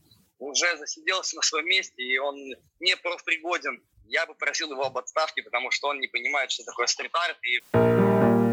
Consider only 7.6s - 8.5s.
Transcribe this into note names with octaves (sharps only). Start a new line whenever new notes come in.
A#1 A#4
G3
A#2